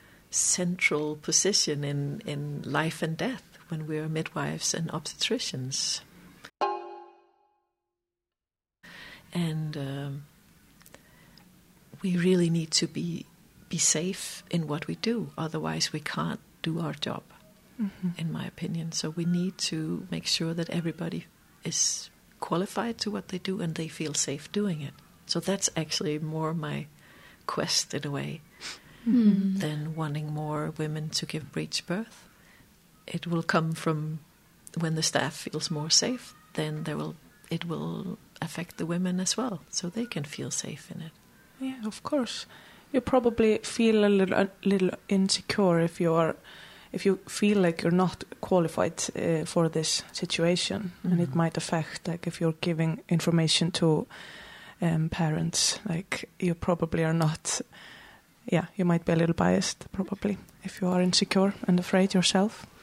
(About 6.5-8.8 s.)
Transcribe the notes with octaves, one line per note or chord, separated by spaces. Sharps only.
F4 G4 G#5